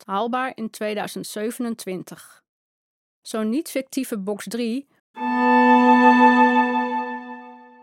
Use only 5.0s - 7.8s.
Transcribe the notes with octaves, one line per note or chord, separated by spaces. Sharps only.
B3 A5